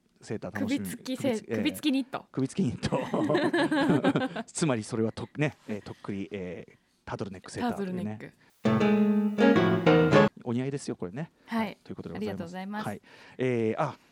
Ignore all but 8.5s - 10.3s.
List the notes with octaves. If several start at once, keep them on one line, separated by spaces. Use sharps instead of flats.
C2 A2 A3
G#3 A3
G#3 A#3 C#4
A2 F3 E4 F#4
E2 E3 D#4 A#4 C5 F#5
C#2 D3 G#3 D4 A4 C#5